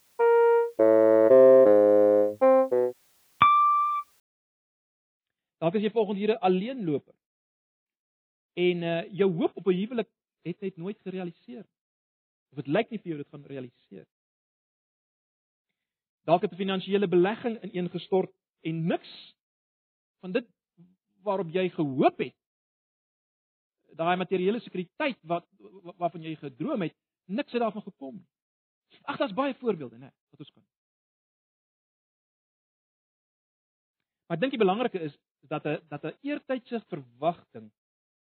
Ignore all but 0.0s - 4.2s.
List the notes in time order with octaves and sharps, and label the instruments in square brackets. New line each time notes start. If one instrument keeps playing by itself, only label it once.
[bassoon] A#4
A2
C3
G#2
C4
B2
[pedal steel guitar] D6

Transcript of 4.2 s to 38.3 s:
Dalk is jy volgens hierde alleenloper. En uh jou hoop op 'n huwelik het net nooit gerealiseer. Of dit lyk nie vir jou dit gaan realiseer. Dalk het 'n finansiële belegging ineengestort en niks van dit waarop jy gehoop het. Daai materiële sekuriteit wat waarvan jy gedroom het, niks het daarvan gekom nie. Ag, daar's baie voorbeelde, né, wat ons kan. Maar ek dink die belangrike is dat 'n dat 'n eertydse verwagting